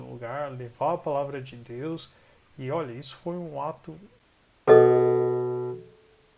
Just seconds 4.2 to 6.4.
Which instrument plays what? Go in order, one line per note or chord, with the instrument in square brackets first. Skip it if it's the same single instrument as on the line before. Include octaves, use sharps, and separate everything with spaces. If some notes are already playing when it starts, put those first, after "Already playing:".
[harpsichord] B2 [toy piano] G#4 A4 D#5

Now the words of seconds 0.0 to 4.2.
lugar, levar a palavra de Deus. E olha, isso foi um ato